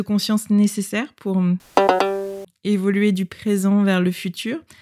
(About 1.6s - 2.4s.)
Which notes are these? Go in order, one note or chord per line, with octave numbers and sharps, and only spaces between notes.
G3
F#3
G3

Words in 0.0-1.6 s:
conscience nécessaires pour